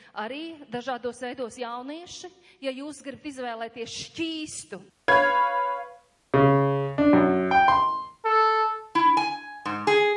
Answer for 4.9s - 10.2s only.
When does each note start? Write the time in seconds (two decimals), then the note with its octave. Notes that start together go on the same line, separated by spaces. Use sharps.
5.08 B4 C#5 F5 G#6
6.34 C#3
6.98 D4
7.13 F#2
7.51 G5
7.68 C6
8.25 A4
8.95 E4
9.17 G#5
9.65 G#2
9.87 G#4